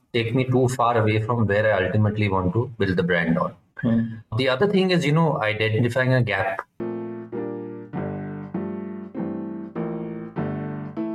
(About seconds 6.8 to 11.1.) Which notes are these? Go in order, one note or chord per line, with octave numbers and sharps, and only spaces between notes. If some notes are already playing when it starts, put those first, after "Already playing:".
Already playing: A#2 F3 A3 C4
A#2 G3 A#3 D4
G1 G2 D3
G2 F3 A3
G2 E3 A3 C4
A1 A2 F3 A#3
G1 G2 D3 A3
E3 A3 E4